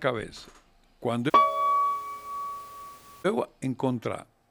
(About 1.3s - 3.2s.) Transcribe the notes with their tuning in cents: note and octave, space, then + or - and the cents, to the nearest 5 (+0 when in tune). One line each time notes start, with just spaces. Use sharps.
C#6 +40